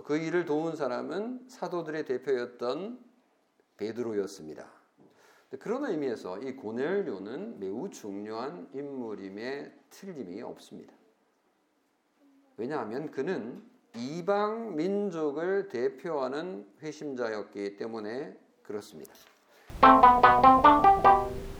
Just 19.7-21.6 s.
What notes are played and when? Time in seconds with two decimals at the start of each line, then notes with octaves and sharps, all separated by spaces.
19.83 A3 C4
20.03 B3
20.23 B2 B3
20.44 C4
20.64 A3 D4
20.84 G4
21.04 B2 G4